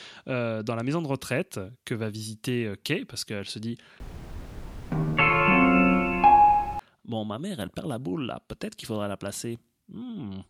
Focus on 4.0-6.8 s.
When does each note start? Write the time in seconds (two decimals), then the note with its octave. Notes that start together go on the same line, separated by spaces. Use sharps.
4.92 D#2
5.19 F4 A4 C#5
5.48 F#2 C4
6.24 G#5